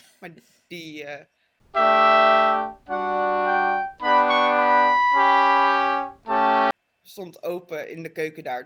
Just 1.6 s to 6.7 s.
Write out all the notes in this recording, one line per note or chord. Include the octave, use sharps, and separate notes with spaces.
A3 D4 G4 E5
G3 D4 F#4 F#5
G5
B3 D4 G4 B5
C#6
B5
C#4 G4
A3 C#4 G4 A5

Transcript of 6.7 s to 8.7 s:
stond open in de keuken daar.